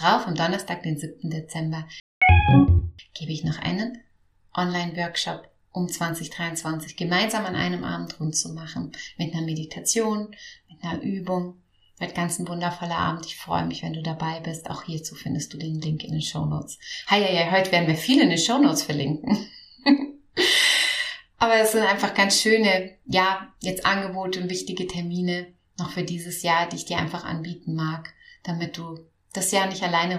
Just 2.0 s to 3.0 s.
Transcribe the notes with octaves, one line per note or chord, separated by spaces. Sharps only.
F#5
F2 G#5
C3 F#3 C#4
F2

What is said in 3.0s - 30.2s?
gebe ich noch einen Online-Workshop um 2023 gemeinsam an einem Abend rund zu machen. Mit einer Meditation, mit einer Übung. Wird ganz ein wundervoller Abend. Ich freue mich, wenn du dabei bist. Auch hierzu findest du den Link in den Show Notes. Ja, heute werden wir viel in den Show Notes verlinken. Aber es sind einfach ganz schöne, ja, jetzt Angebote und wichtige Termine noch für dieses Jahr, die ich dir einfach anbieten mag, damit du das Jahr nicht alleine